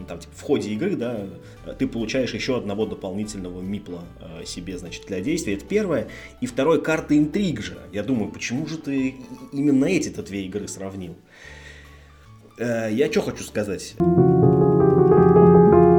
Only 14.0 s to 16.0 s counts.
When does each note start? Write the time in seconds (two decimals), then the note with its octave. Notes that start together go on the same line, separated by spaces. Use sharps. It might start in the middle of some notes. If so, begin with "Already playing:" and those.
Already playing: F2 E3 F4
14.17 C#3 F#4
14.42 C#3 G#4
14.61 G#4
14.67 E3
14.80 G4
14.92 E3
14.98 F#4
15.11 G#4
15.17 F2 G4
15.36 G#4
15.42 F2
15.54 G#4
15.67 F2
15.72 F4